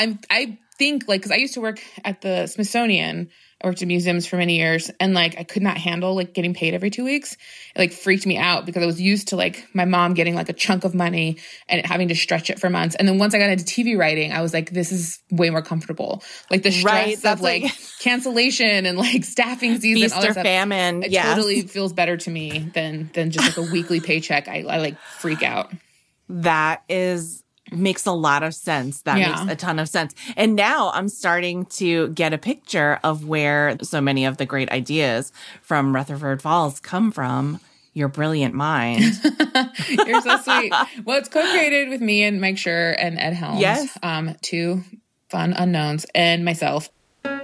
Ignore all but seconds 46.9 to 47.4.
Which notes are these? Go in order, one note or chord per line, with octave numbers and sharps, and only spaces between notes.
C#4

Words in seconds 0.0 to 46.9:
I I think like because I used to work at the Smithsonian. I worked in museums for many years, and like I could not handle like getting paid every two weeks. It like freaked me out because I was used to like my mom getting like a chunk of money and having to stretch it for months. And then once I got into TV writing, I was like, this is way more comfortable. Like the stress Right, of like, like- cancellation and like staffing season, Feast all or stuff. famine. It yes. totally feels better to me than than just like a weekly paycheck. I, I like freak out. That is makes a lot of sense. That Yeah. makes a ton of sense. And now I'm starting to get a picture of where so many of the great ideas from Rutherford Falls come from. Your brilliant mind. You're so sweet. Well, it's co-created with me and Mike Schur and Ed Helms. Yes. Um, two fun unknowns and myself.